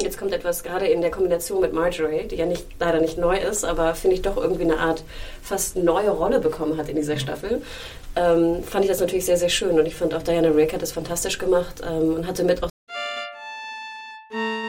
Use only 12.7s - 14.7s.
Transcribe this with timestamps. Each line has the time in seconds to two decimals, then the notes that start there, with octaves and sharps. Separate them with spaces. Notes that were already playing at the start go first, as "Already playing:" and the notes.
12.91 D5 F5
13.36 A5
14.31 A3 A#5